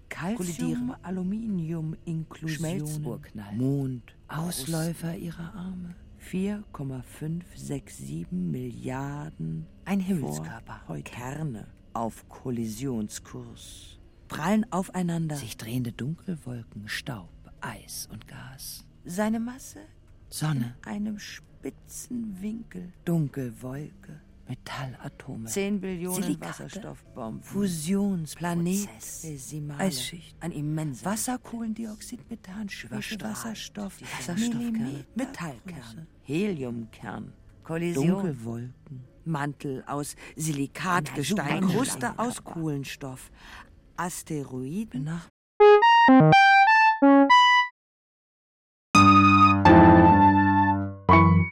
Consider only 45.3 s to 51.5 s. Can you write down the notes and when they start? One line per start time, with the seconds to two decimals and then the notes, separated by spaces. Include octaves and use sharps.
45.60 G#4
45.82 A#5
46.08 C4
46.20 D#3
46.32 G5
46.67 A5
47.02 C#4
47.30 B5
48.95 G2 D#6
49.65 F2 G#2 E3 A5
50.12 G2
51.09 F#2 E3 B5 C#6 C#7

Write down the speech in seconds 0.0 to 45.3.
Calcium, Aluminium. Schmelzurknall. Mond. Ausläufer ihrer Arme. 4,567 Milliarden Ein Himmelskörper. Kerne. auf Kollisionskurs. Prallen aufeinander. Sich drehende Dunkelwolken, Staub, Eis und Gas. Seine Masse Sonne. in einem spitzen Winkel. Dunkelwolke. Metallatome. 10 Billionen Silikate. Wasserstoffbomben. Fusionsplanet. Eisschicht. Ein immenser. Wasserkohlendioxid, Methan, Schwefel, Wasserstoff. Wasserstoffkerne. Millimeter. Metallkerne. Heliumkern. Kollision. Dunkelwolken. Mantel aus Silikatgestein. Ein Kruste aus Kohlenstoff. Asteroiden.